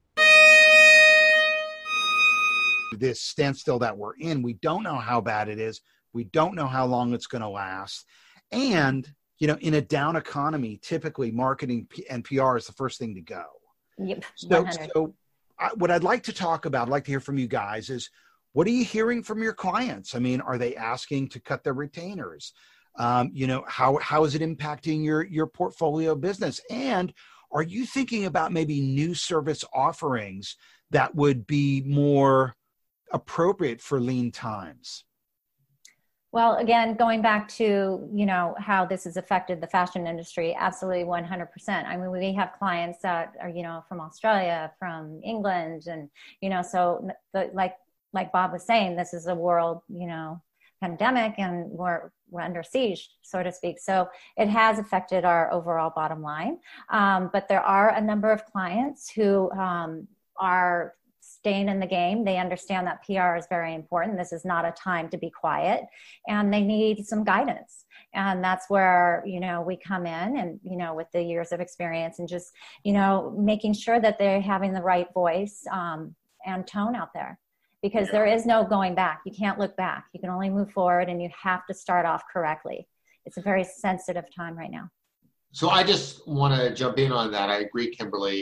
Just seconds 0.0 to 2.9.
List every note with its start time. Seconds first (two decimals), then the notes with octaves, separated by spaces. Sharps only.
0.18 D#5
1.87 D#6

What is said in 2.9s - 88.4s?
this standstill that we're in. We don't know how bad it is. We don't know how long it's going to last. And, you know, in a down economy, typically marketing and PR is the first thing to go. Yep. So, so I, what I'd like to talk about, I'd like to hear from you guys is what are you hearing from your clients? I mean, are they asking to cut their retainers? Um, you know, how how is it impacting your your portfolio business? And are you thinking about maybe new service offerings that would be more appropriate for lean times? Well, again, going back to you know how this has affected the fashion industry, absolutely 100%. I mean, we have clients that are you know from Australia, from England, and you know, so the, like like Bob was saying, this is a world, you know, pandemic and we're, we're under siege, so to speak. So it has affected our overall bottom line. Um, but there are a number of clients who um, are staying in the game. They understand that PR is very important. This is not a time to be quiet and they need some guidance. And that's where, you know, we come in and, you know, with the years of experience and just, you know, making sure that they're having the right voice um, and tone out there because yeah. there is no going back. You can't look back. You can only move forward and you have to start off correctly. It's a very sensitive time right now. So I just want to jump in on that. I agree, Kimberly.